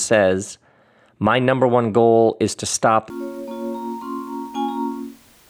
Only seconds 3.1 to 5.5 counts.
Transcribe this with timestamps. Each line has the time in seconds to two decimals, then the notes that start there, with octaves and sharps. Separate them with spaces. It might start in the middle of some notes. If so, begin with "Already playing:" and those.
Already playing: A#3 C#4 F4
3.20 C#5
3.47 A#3 C#4 F4 C#5
3.74 A#5
4.01 A#3 C#4 F4 C6
4.27 A#5
4.55 A#3 C#4 F4 G#5
4.69 A#5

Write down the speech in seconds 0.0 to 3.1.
says, My number one goal is to stop